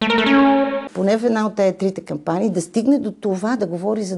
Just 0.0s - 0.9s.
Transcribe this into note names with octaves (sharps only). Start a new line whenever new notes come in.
A3
A#4
A3
C#4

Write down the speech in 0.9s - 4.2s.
поне в една от тези трите кампании да стигне до това да говори за